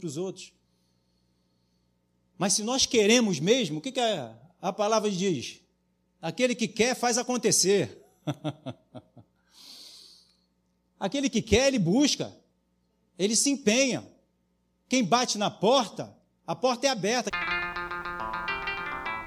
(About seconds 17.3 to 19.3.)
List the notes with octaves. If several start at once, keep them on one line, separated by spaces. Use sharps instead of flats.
F3 F4
E4
F3 F4
F3
F3
F3
F3
A2
F3
C3 G4
F3 G4
F3
D4
C3
A2 E4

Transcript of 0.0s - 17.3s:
para os outros. Mas se nós queremos mesmo, o que, que a, a palavra diz? Aquele que quer faz acontecer. Aquele que quer, ele busca, ele se empenha. Quem bate na porta, a porta é aberta.